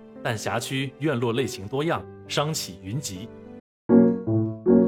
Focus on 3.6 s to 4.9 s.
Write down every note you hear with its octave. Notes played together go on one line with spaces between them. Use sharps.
F#3 A#3 C#4
A2
F#3 A#3 C#4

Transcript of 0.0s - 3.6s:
但辖区院落类型多样，商企云集，